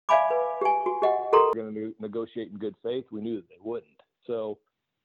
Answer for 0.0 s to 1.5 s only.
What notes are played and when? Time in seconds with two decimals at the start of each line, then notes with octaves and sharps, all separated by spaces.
0.09 D5 E5 F5 G#5 B5 D6
0.30 B4
0.61 G4 G#5
0.86 F#4
1.02 G4 D#5 F#5
1.33 G4 A4 A#4 A#5 C6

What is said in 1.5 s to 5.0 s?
going to negotiate in good faith. We knew that they wouldn't. So